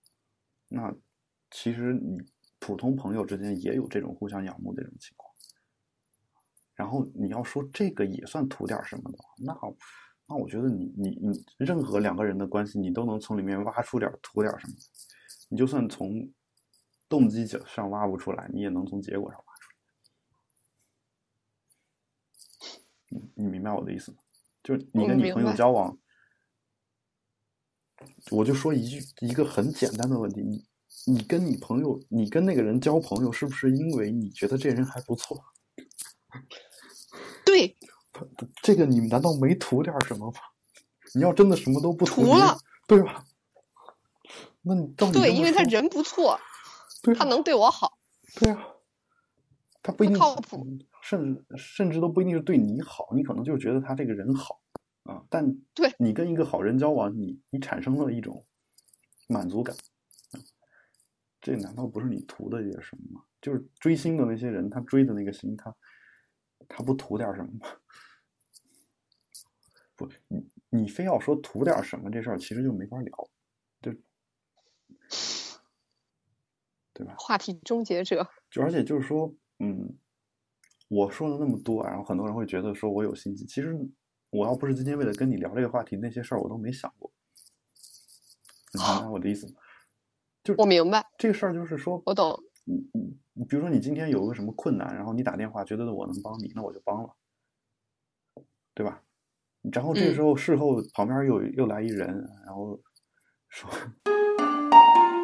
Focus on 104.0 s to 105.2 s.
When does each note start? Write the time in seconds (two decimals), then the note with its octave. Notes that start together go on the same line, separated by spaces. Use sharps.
104.06 G#4
104.38 D4
104.72 A#5
104.95 F4